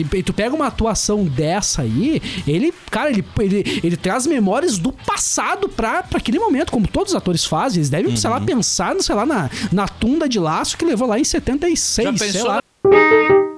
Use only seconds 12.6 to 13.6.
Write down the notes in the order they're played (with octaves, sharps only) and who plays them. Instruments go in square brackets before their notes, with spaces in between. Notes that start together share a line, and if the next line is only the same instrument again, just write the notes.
[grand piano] G4
[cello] D#4 [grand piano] G#4
[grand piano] A4
G4